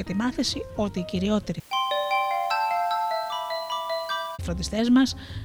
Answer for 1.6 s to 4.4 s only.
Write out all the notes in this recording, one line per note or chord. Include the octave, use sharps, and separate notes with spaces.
G5 C6
D5
G5 C6
F5
A5 E6 G6
F5
A5 E6 G6
E5
B5 D6
E5
B5 D6
E5
B5 D6 G6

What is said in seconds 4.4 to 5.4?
φροντιστές μας